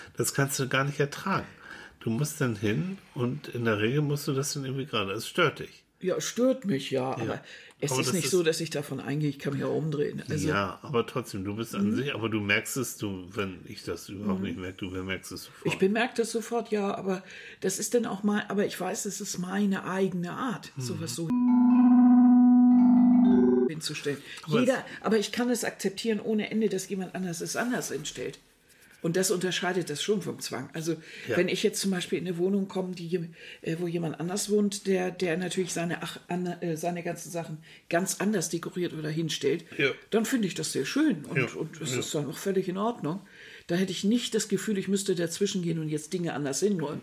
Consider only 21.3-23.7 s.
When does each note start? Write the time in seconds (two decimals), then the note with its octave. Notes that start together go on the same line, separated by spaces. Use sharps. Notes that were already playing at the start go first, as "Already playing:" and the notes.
Already playing: B3
21.48 A3
21.70 C4
21.75 B3
22.71 G3
22.79 A3
22.97 G3
23.13 A3
23.25 G4
23.32 F#4